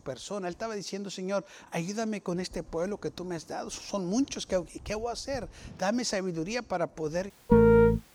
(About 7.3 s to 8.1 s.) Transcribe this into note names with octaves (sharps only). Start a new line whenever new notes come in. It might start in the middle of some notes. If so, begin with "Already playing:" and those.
A1 A3 A#4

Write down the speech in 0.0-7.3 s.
persona. Él estaba diciendo, Señor, ayúdame con este pueblo que tú me has dado. Son muchos. ¿Qué, qué voy a hacer? Dame sabiduría para poder